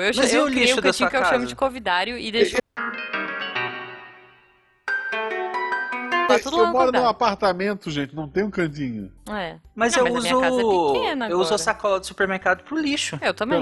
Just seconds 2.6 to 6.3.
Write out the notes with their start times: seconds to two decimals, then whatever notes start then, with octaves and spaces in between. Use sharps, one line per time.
2.77 G#3 A#3 B3
2.94 C5 D#5
3.13 G3 C#4 D#4 A#4 E5
3.28 C#4
3.40 A3 C#5 F#5
3.55 B2 F#4 G4 A#5
4.88 G6
5.12 A3
5.31 F#4
5.54 B5
5.72 G6
5.92 B3
6.12 F4